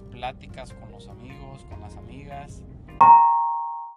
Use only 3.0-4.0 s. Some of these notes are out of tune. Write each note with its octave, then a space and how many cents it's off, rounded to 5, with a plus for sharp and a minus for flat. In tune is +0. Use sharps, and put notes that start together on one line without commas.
G5 +15 A#5 +0 C#6 -30